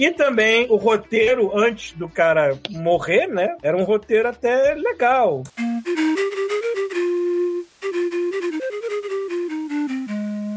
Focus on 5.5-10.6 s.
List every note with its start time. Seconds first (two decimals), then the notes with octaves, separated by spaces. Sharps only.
5.58 A#3
5.86 F4
5.96 D#4
6.16 G4
6.31 G#4
6.35 G4
6.49 G#4
6.62 A#4
6.75 G4
6.90 G4
6.94 F4
7.83 G4
7.93 F4
8.11 F4
8.32 G4
8.41 F4
8.52 D#4
8.61 C5
8.71 G#4
8.82 A#4
8.89 G#4
9.03 G#4
9.09 G4
9.29 F4
9.49 D#4
9.69 D4
9.88 C4
10.08 G#3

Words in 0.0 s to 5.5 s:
E também o roteiro antes do cara morrer, né? Era um roteiro até legal.